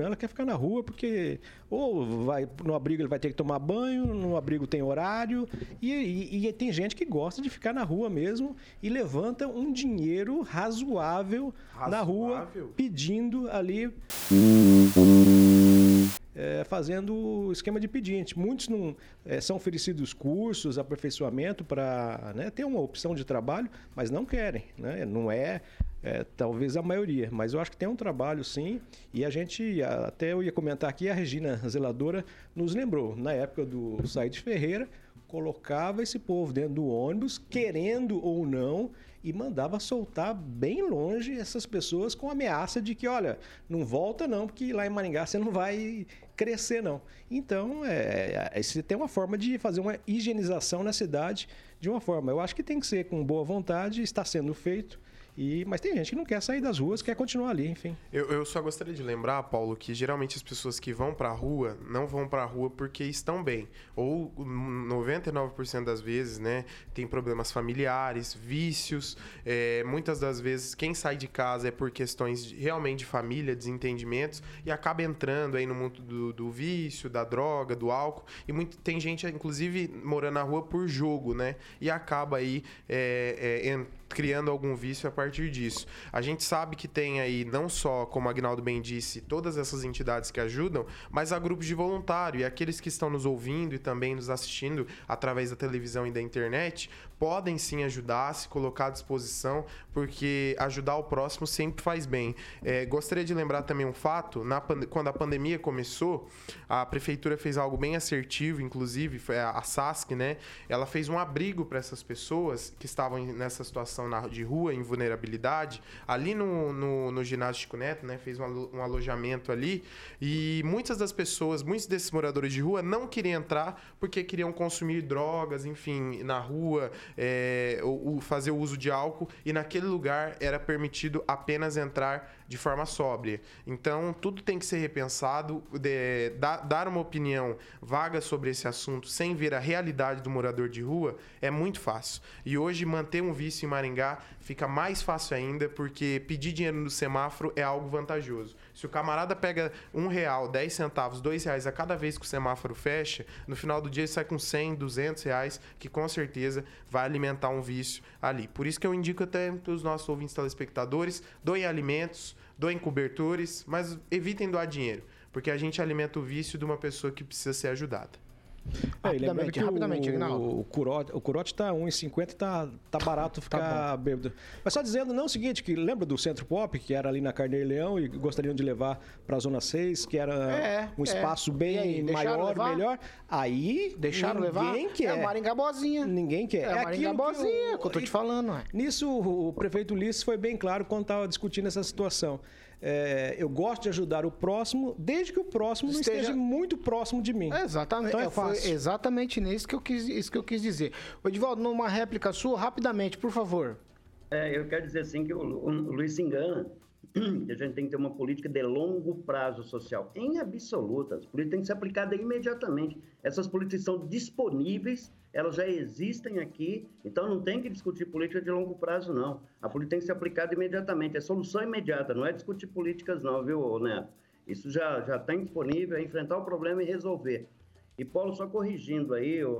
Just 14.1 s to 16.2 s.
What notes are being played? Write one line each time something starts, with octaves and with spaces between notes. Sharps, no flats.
G2
A2
G2
F#2
G2
G2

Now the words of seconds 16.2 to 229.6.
é, fazendo esquema de pedinte. Muitos não é, são oferecidos cursos, aperfeiçoamento para né, ter uma opção de trabalho, mas não querem. Né? Não é, é, talvez a maioria, mas eu acho que tem um trabalho sim. E a gente, até eu ia comentar aqui, a Regina Zeladora nos lembrou, na época do Said Ferreira, colocava esse povo dentro do ônibus, querendo ou não, e mandava soltar bem longe essas pessoas com ameaça de que, olha, não volta não, porque lá em Maringá você não vai crescer não. Então, é, é, tem uma forma de fazer uma higienização na cidade de uma forma. Eu acho que tem que ser com boa vontade, está sendo feito. E, mas tem gente que não quer sair das ruas, quer continuar ali, enfim. Eu, eu só gostaria de lembrar, Paulo, que geralmente as pessoas que vão para a rua não vão para a rua porque estão bem. Ou 99% das vezes, né, tem problemas familiares, vícios. É, muitas das vezes quem sai de casa é por questões de, realmente de família, desentendimentos, e acaba entrando aí no mundo do, do vício, da droga, do álcool. E muito, tem gente, inclusive, morando na rua por jogo, né? E acaba aí é, é, criando algum vício a partir disso. A gente sabe que tem aí, não só, como Agnaldo bem disse, todas essas entidades que ajudam, mas há grupos de voluntário e aqueles que estão nos ouvindo e também nos assistindo através da televisão e da internet podem sim ajudar, se colocar à disposição, porque ajudar o próximo sempre faz bem. É, gostaria de lembrar também um fato: na, quando a pandemia começou, a prefeitura fez algo bem assertivo, inclusive, foi a, a SASC, né? Ela fez um abrigo para essas pessoas que estavam nessa situação na, de rua em vulnerabilidade, ali no, no, no ginásio Neto, né, fez um, um alojamento ali, e muitas das pessoas, muitos desses moradores de rua não queriam entrar porque queriam consumir drogas, enfim, na rua, é, ou, ou fazer o uso de álcool, e naquele lugar era permitido apenas entrar de forma sóbria. Então, tudo tem que ser repensado, de, da, dar uma opinião vaga sobre esse assunto sem ver a realidade do morador de rua é muito fácil. E hoje manter um vício em Maringá fica mais fácil ainda porque pedir dinheiro no semáforo é algo vantajoso. Se o camarada pega um real, dez centavos, dois reais a cada vez que o semáforo fecha, no final do dia ele sai com 100, 200 reais, que com certeza vai alimentar um vício ali. Por isso que eu indico até para os nossos ouvintes telespectadores, doem alimentos, doem cobertores, mas evitem doar dinheiro, porque a gente alimenta o vício de uma pessoa que precisa ser ajudada. É, rapidamente, rapidamente, o, o curote, o curote tá 1,50 tá, tá barato tá ficar tá bêbado. Mas só dizendo, não, é o seguinte, que lembra do Centro Pop, que era ali na Carneiro Leão e gostariam de levar pra Zona 6, que era é, um é. espaço é. bem aí, maior, levar? melhor. Aí, deixaram ninguém levar? quer. É a Maringá Bozinha. Ninguém quer. É, é a Bozinha, que eu, que eu tô te falando. Ué. Nisso, o prefeito Ulisses foi bem claro quando tava discutindo essa situação. É, eu gosto de ajudar o próximo, desde que o próximo não esteja, esteja muito próximo de mim. exatamente. Então é, foi exatamente nisso que eu quis, isso que eu quis dizer. O Edivaldo, numa réplica sua, rapidamente, por favor. É, eu quero dizer assim que o, o Luiz se engana que a gente tem que ter uma política de longo prazo social, em absoluta. As políticas têm que ser aplicadas imediatamente. Essas políticas são disponíveis, elas já existem aqui, então não tem que discutir política de longo prazo, não. A política tem que ser aplicada imediatamente, é solução imediata, não é discutir políticas, não, viu, Neto? Isso já já está disponível, é enfrentar o problema e resolver. E, Paulo, só corrigindo aí,